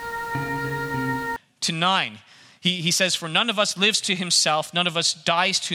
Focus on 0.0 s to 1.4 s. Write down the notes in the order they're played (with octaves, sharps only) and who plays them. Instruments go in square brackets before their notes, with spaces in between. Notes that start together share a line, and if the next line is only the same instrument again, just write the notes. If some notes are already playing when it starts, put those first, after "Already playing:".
Already playing: [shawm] A#4
[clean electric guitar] C#3
C#3
C3